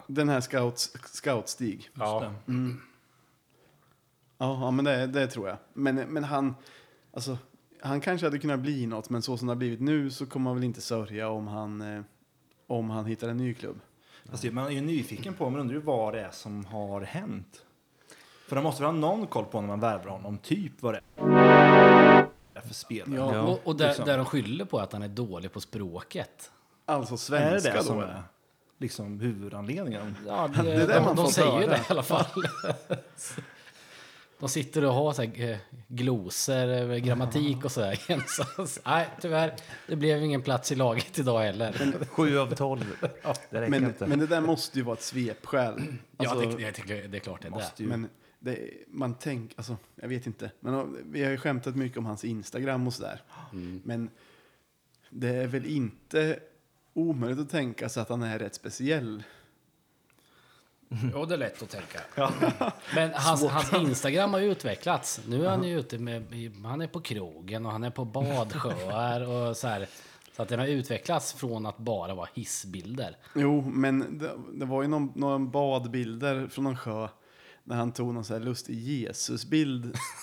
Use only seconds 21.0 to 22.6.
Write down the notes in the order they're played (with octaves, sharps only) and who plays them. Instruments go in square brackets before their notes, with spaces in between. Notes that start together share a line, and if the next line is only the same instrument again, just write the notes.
[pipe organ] D3 G3 B3 D#4 F#4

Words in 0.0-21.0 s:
den här scout, scoutstig. Ja. Ja, ja men det, det tror jag. Men, men han, alltså, han kanske hade kunnat bli något, men så som det har blivit nu så kommer man väl inte sörja om han, eh, om han hittar en ny klubb. Alltså, man är ju nyfiken på, man undrar ju vad det är som har hänt. För de måste väl ha någon koll på när man värvar honom, typ vad det